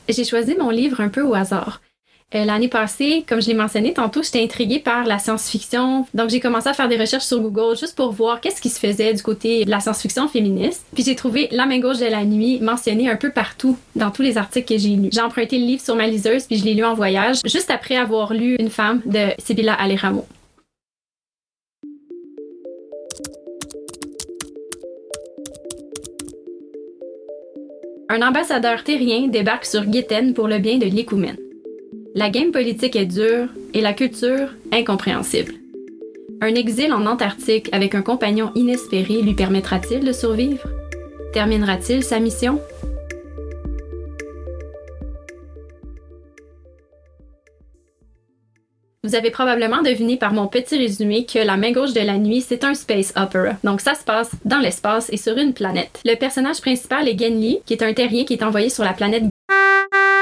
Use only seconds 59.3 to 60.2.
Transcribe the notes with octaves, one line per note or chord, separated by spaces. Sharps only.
G4
G4